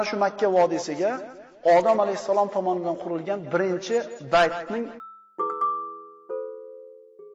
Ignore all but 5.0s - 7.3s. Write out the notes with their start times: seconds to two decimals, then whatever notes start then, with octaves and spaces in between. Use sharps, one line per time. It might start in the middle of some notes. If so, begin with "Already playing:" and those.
Already playing: E6
5.38 E4 G#4 B4 D6
5.50 E6
5.61 D6
6.29 F4 A4 C5
7.19 G#4